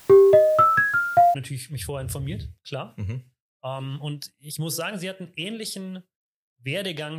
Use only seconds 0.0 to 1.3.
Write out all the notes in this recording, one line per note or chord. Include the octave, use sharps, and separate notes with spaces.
G4
D#5
E6
G#6
F6
F5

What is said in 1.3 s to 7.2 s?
natürlich mich vorher informiert, klar. Mhm. Ähm, und ich muss sagen, sie hat einen ähnlichen Werdegang